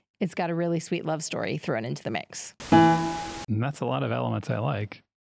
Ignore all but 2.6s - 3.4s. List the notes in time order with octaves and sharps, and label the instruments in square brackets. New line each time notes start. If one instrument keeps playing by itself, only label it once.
[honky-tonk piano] E3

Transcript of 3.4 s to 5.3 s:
And that's a lot of elements I like.